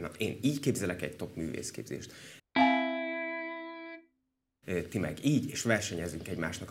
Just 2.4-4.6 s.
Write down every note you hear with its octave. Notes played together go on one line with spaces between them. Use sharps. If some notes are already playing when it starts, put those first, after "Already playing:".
C4 E4 F5 G#5